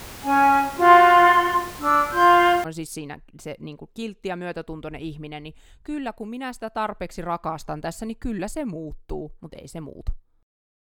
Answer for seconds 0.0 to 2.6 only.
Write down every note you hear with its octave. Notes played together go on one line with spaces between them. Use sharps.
C#4 G#5
F4 F#4 C6
D4 E6
F4 C6 G6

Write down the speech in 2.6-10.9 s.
on siis siinä se niin kuin kiltti ja myötätuntoinen ihminen, niin kyllä kun minä sitä tarpeeksi rakastan tässä, niin kyllä se muuttuu, mutta ei se muutu.